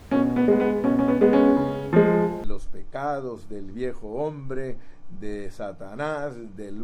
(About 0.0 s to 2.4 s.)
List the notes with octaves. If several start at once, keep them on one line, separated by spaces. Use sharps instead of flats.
B2 C#4
B3
G#3 B3
B3
B2 C#4
C#4
B3
G#3 B3
C#4
C#3
F3 G#3